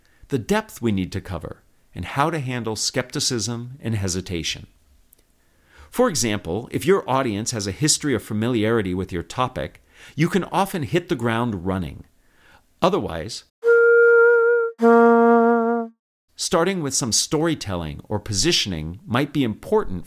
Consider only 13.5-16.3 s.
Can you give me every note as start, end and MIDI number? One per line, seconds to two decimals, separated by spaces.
13.64 14.65 70
14.80 15.81 58